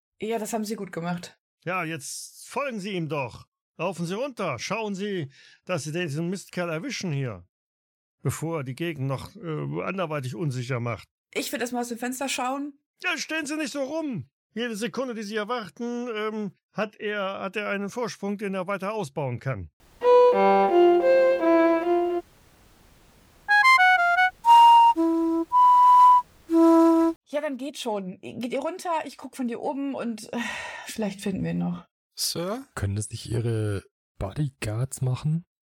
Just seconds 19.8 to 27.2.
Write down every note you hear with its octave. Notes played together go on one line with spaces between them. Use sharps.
B4
G3
F4
C5
E4
F4
G#5
C6
F#5
F5
F#5
A#5
E4
B5
E4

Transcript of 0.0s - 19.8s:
Ja, das haben Sie gut gemacht. Ja, jetzt folgen Sie ihm doch. Laufen Sie runter. Schauen Sie, dass Sie diesen Mistkerl erwischen hier. Bevor er die Gegend noch äh, anderweitig unsicher macht. Ich will erstmal aus dem Fenster schauen. Ja, stehen Sie nicht so rum. Jede Sekunde, die Sie erwarten, ähm, hat er, hat er einen Vorsprung, den er weiter ausbauen kann.